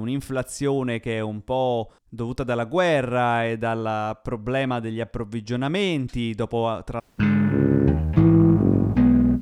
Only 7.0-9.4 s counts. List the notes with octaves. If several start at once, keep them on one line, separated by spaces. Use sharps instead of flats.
G#2 D3 G#3
C#2
D#2
A1 G#2 E3 G#3
F#1
B1 G#3 B3